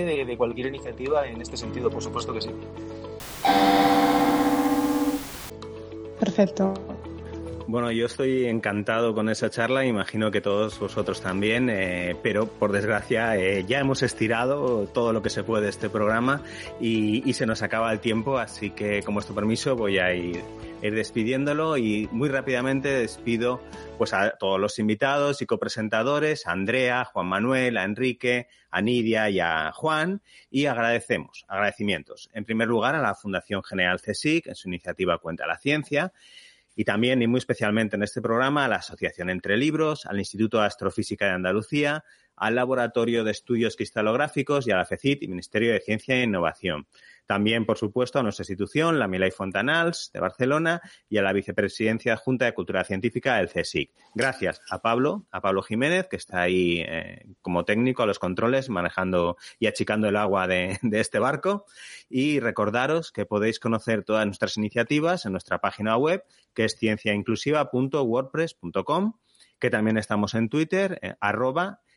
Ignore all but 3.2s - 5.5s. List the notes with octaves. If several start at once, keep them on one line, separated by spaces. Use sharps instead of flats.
C#4 D4 B4 F5 G5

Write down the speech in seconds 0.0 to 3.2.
de cualquier iniciativa en este sentido, por supuesto que sí.